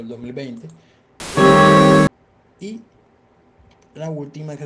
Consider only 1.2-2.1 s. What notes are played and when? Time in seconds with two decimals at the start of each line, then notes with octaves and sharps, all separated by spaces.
1.37 D#3 G3 A3 C4 G4 C#5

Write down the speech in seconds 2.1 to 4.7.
y la última que